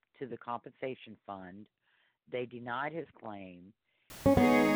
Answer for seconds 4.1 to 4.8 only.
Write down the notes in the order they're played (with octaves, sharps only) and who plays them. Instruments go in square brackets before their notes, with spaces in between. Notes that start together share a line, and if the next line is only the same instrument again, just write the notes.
[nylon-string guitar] C#4
[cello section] D#3 G#3 D#4 G#4 C#5 [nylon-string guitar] B3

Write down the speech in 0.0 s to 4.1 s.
to the compensation fund. They denied his claim.